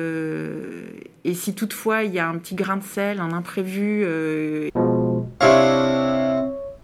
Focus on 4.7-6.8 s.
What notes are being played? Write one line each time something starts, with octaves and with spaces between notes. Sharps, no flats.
B2 F3 G#3
C3 C4 D4 E4 C#5 F5 C#6